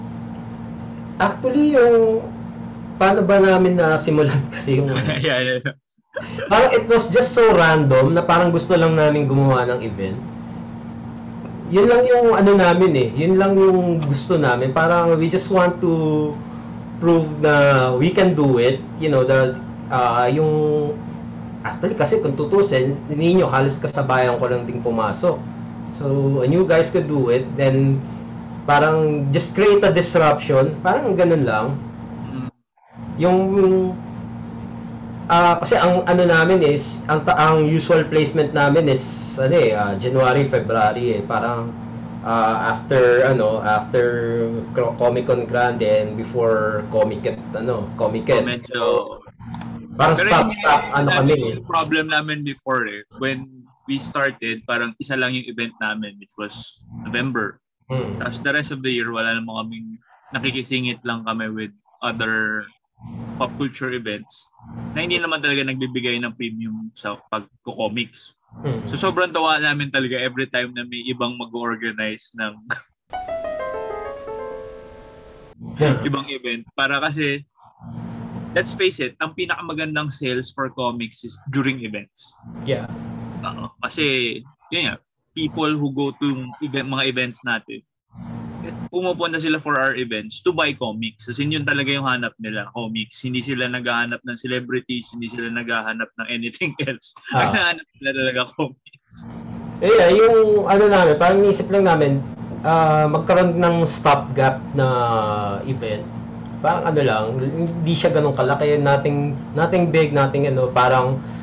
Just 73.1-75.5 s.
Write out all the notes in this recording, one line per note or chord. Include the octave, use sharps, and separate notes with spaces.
F#5
E5
D#5
C5
A4
G#4
C#5
C#5
A4
C5
C5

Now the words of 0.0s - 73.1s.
Actually, yung paano ba namin na simulan kasi yung yeah, yeah. parang it was just so random na parang gusto lang namin gumawa ng event. Yun lang yung ano namin eh. Yun lang yung gusto namin. Parang we just want to prove na we can do it. You know, the ah, yung actually kasi kung tutusin, ninyo halos kasabayan ko lang ding pumasok. So, and you guys could do it, then parang just create a disruption. Parang ganun lang Mm. yung ah kasi ang ano namin is ang ang usual placement namin is ano eh ah, January February eh parang ah, after ano after Comic Con Grande and before Comic ano Comic So, medyo parang Pero stop stop ano kami eh. problem namin before eh. When we started, parang isa lang yung event namin, which was November. Hmm. Tapos the rest of the year, wala namang kaming nakikisingit lang kami with other pop culture events na hindi naman talaga nagbibigay ng premium sa pagko-comics. Hmm. So sobrang tawa namin talaga every time na may ibang mag-organize ng